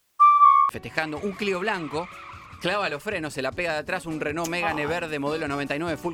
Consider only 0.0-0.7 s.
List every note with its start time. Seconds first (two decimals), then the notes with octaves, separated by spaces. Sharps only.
0.20 D6
0.40 D6
0.44 C#6